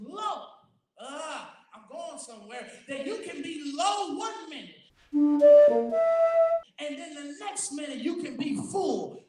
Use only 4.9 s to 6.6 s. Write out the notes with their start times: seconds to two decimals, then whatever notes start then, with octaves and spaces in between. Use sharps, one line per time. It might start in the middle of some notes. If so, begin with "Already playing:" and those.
5.13 D4
5.40 D5
5.69 A#3
5.91 E5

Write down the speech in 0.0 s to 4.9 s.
low, uh, I'm going somewhere, that you can be low one minute